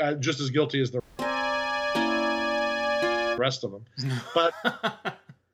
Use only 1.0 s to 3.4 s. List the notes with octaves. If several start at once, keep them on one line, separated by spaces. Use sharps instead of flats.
C4 A#4 D5 G#5
A#3 C#4 E4
F4